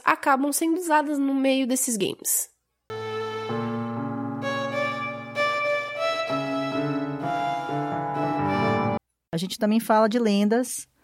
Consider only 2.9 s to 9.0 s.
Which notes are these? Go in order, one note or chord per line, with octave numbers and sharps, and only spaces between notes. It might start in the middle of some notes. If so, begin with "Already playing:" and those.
Already playing: A2 A4
A#2
C#3
C#5
D5
D5
D5
E5
C#3 E5
C#3
D3
E3 F5
D3
E3
D3 E5
E3
D3
G2
D5
A#2
A2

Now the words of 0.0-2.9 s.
acabam sendo usadas no meio desses games.